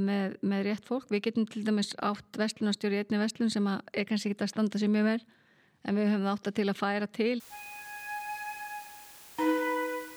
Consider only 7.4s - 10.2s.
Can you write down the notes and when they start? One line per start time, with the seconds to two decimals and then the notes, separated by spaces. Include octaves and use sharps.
7.51 G#5
9.39 D#4 B4